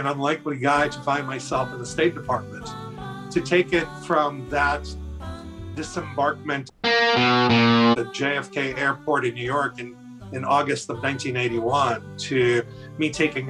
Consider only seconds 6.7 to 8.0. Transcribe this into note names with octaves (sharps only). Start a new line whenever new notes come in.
A#3
B2
A#2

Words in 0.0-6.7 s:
an unlikely guy to find myself in the State Department. To take it from that disembarkment